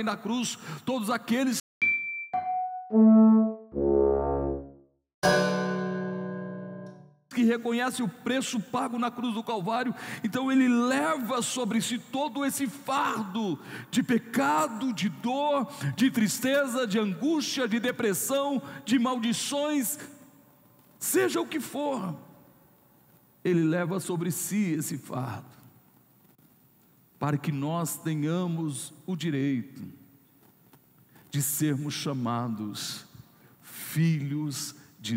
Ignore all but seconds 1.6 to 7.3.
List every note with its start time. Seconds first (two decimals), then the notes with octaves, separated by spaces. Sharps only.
1.82 D7
2.34 F#5
2.92 A3
3.73 C#2
5.23 B1 D3 D5 F#5 G#5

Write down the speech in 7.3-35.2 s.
que reconhecem o preço pago na cruz do Calvário. Então ele leva sobre si todo esse fardo de pecado, de dor, de tristeza, de angústia, de depressão, de maldições, seja o que for. Ele leva sobre si esse fardo, para que nós tenhamos o direito de sermos chamados filhos de